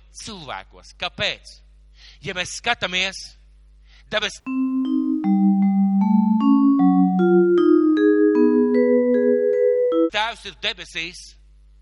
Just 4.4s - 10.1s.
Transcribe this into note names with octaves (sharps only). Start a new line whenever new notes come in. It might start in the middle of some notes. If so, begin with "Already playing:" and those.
C4
D#4
G3
G3
A3
C#4
F#3
F4
D#4
G#4
B3
B4
G#4
B4
E4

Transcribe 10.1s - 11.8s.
tēvs ir debesīs,